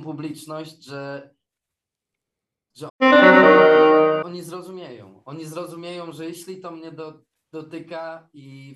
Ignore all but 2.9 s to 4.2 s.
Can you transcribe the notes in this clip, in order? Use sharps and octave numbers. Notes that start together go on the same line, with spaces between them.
C4
D4
F#3
F#3
D#3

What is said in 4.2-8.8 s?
oni zrozumieją. Oni zrozumieją, że jeśli to mnie do, dotyka i